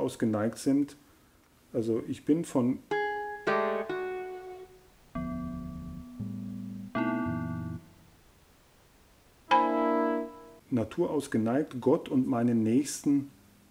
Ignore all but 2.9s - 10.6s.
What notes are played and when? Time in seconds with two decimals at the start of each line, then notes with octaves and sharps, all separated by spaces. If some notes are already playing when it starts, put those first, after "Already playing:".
2.91 G#4
3.47 G#3 A3 G4 A4 D5 D#5
3.89 F#4
5.15 E1 D2 F3 B3
6.19 A2 G3
6.95 B2 A3 B3 C4 D#4 E4
7.26 F#2 A#2 E3
9.51 A#3 D4 E4 C5 G#5 B5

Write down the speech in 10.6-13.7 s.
Natur aus geneigt, Gott und meinen Nächsten